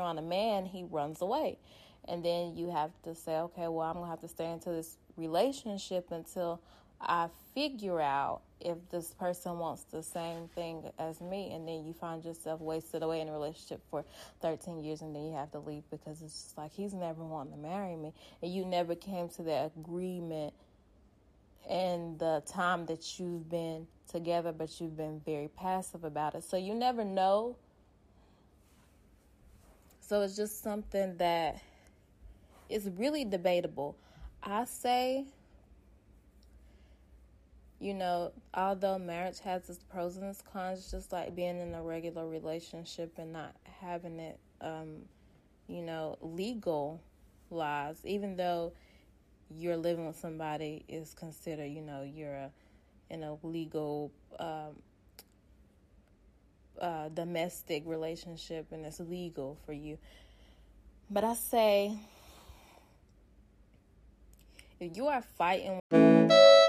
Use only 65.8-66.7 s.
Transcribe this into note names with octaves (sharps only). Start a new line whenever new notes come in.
E3 A3 C#4
C#5 E5